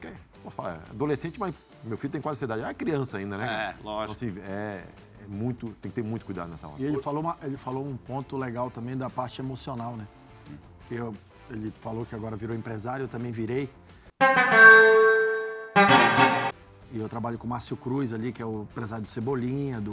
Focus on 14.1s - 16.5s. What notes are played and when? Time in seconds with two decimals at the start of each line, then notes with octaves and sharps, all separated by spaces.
14.21 C4
14.36 B3
14.52 A3
15.76 G3
15.89 B2
15.97 A2
16.17 B2